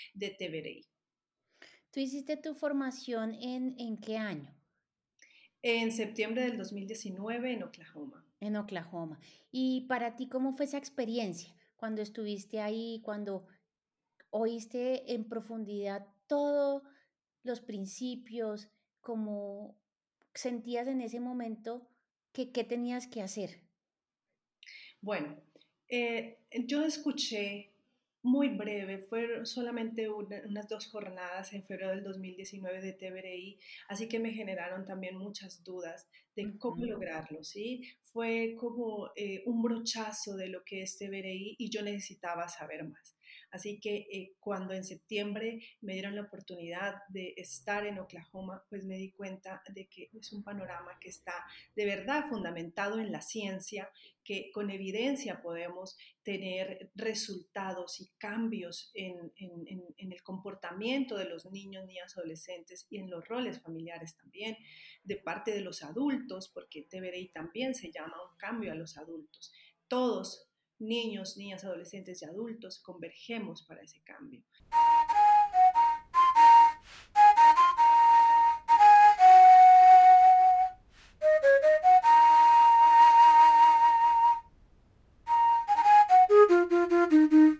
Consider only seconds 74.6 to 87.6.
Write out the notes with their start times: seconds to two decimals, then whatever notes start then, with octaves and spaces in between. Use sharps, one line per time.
74.73 A#5
75.09 A#5
75.14 G#5
75.54 F#5
75.75 A#5
76.15 C6
76.35 A#5
77.16 G#5
77.37 A#5
77.57 C6
77.78 A#5
78.69 A#5
78.79 G#5
79.19 F#5
81.22 D#5
81.43 C#5
81.62 D#5
81.83 F#5
82.03 A#5
85.28 A#5
85.68 G#5
85.76 A#5
85.84 G#5
86.09 F#5
86.29 G#4
86.49 F4
86.70 F4
86.90 F4
87.11 D#4
87.31 D#4